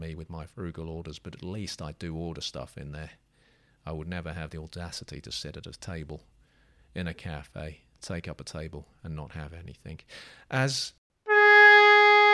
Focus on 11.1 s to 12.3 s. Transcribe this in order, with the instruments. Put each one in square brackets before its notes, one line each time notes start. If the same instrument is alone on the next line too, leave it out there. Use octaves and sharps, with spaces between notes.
[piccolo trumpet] G#4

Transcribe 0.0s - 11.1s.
me with my frugal orders, but at least I do order stuff in there. I would never have the audacity to sit at a table in a cafe, take up a table, and not have anything. As